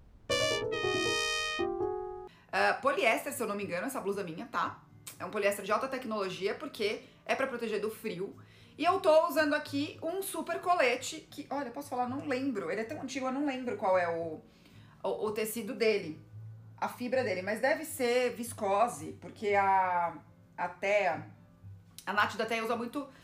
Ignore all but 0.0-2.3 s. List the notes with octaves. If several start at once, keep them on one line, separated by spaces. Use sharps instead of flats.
B4 C#5 D5
C#5 D#5
G#4 A#4
A4 B4
G#4 A#4 D#5
F#4 G#4
E4 F#4
G#4 A#4
F4 G4
F#4 G#4